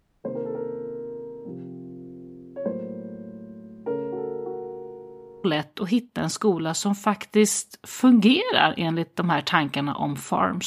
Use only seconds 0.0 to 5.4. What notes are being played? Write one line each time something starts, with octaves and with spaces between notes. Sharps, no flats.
C3 D#3 A#3 C5
A#4
A4
A#4
C3 F3 C4
C#5
A2 F#3 A#3 C5
C#3 A3 C#4 A#4
F#4
A4
F#4